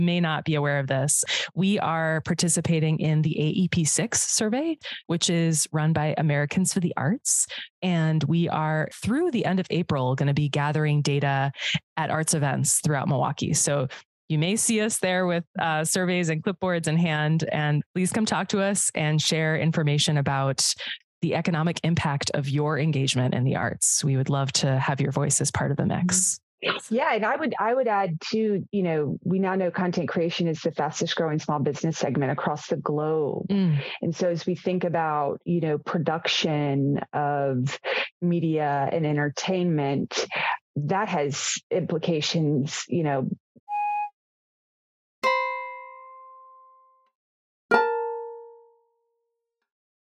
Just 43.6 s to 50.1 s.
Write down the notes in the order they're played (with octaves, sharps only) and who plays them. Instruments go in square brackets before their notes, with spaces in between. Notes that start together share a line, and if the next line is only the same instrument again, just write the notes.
[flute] G#5
[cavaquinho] C5 B5
[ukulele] A#4 A5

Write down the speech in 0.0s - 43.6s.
who may not be aware of this, we are participating in the AEP6 survey, which is run by Americans for the Arts. And we are through the end of April going to be gathering data at arts events throughout Milwaukee. So You may see us there with uh, surveys and clipboards in hand. And please come talk to us and share information about the economic impact of your engagement in the arts. We would love to have your voice as part of the mix. Yeah, and I would I would add too, you know, we now know content creation is the fastest growing small business segment across the globe. Mm. And so as we think about, you know, production of media and entertainment, that has implications, you know,